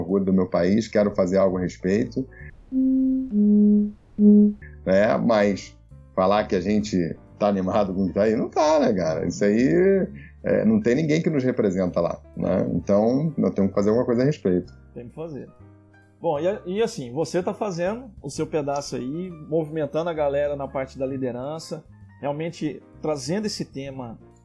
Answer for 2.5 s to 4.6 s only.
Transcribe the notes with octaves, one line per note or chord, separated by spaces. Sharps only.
C4
G#3
G#3